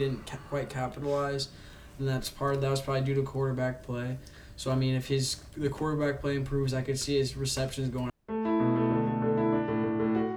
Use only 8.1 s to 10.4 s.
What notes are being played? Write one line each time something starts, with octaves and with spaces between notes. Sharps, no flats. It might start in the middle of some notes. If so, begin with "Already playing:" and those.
A3
E4
B2
A3
D3
A3
D3
E4
D4
A2
A2
A2
F#4